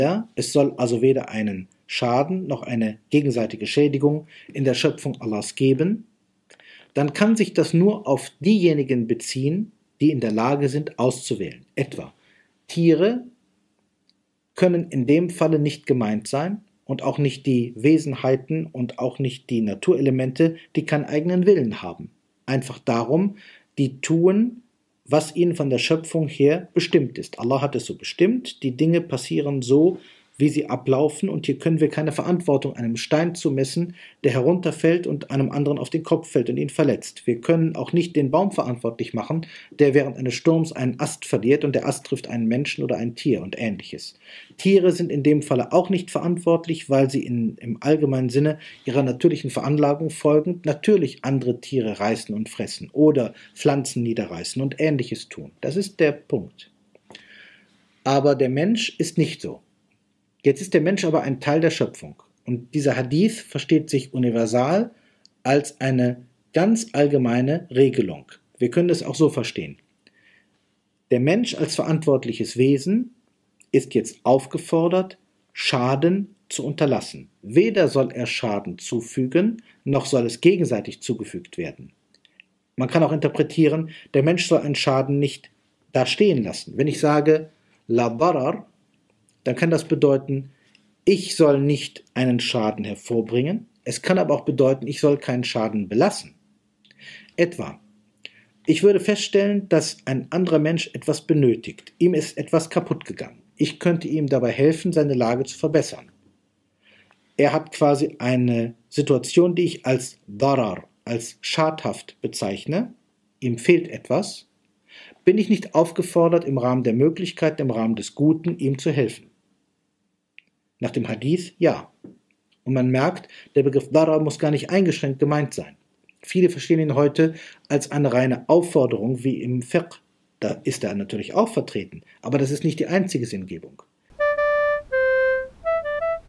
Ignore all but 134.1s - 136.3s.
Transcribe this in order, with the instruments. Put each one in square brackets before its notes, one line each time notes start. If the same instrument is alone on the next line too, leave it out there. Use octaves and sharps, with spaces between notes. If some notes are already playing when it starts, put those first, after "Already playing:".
[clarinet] D5
D5
C5
E5
D5
E5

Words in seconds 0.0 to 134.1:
es soll also weder einen Schaden noch eine gegenseitige Schädigung in der Schöpfung Allahs geben, dann kann sich das nur auf diejenigen beziehen, die in der Lage sind auszuwählen. Etwa Tiere können in dem Falle nicht gemeint sein und auch nicht die Wesenheiten und auch nicht die Naturelemente, die keinen eigenen Willen haben. Einfach darum, die tun, was ihnen von der Schöpfung her bestimmt ist. Allah hat es so bestimmt, die Dinge passieren so, wie sie ablaufen und hier können wir keine Verantwortung einem Stein zumessen, der herunterfällt und einem anderen auf den Kopf fällt und ihn verletzt. Wir können auch nicht den Baum verantwortlich machen, der während eines Sturms einen Ast verliert und der Ast trifft einen Menschen oder ein Tier und ähnliches. Tiere sind in dem Falle auch nicht verantwortlich, weil sie in, im allgemeinen Sinne ihrer natürlichen Veranlagung folgend natürlich andere Tiere reißen und fressen oder Pflanzen niederreißen und ähnliches tun. Das ist der Punkt. Aber der Mensch ist nicht so. Jetzt ist der Mensch aber ein Teil der Schöpfung. Und dieser Hadith versteht sich universal als eine ganz allgemeine Regelung. Wir können das auch so verstehen. Der Mensch als verantwortliches Wesen ist jetzt aufgefordert, Schaden zu unterlassen. Weder soll er Schaden zufügen, noch soll es gegenseitig zugefügt werden. Man kann auch interpretieren, der Mensch soll einen Schaden nicht da stehen lassen. Wenn ich sage, la barar, dann kann das bedeuten, ich soll nicht einen Schaden hervorbringen. Es kann aber auch bedeuten, ich soll keinen Schaden belassen. Etwa, ich würde feststellen, dass ein anderer Mensch etwas benötigt. Ihm ist etwas kaputt gegangen. Ich könnte ihm dabei helfen, seine Lage zu verbessern. Er hat quasi eine Situation, die ich als darar, als schadhaft bezeichne. Ihm fehlt etwas. Bin ich nicht aufgefordert, im Rahmen der Möglichkeiten, im Rahmen des Guten, ihm zu helfen? Nach dem Hadith ja. Und man merkt, der Begriff Dara muss gar nicht eingeschränkt gemeint sein. Viele verstehen ihn heute als eine reine Aufforderung wie im Fiqh. Da ist er natürlich auch vertreten, aber das ist nicht die einzige Sinngebung.